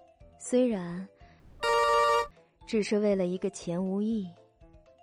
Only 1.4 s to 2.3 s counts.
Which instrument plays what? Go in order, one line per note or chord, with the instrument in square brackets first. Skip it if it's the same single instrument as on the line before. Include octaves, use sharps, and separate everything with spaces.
[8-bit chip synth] A#4 A#5 [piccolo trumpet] D5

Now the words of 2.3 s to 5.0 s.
只是为了一个钱无义。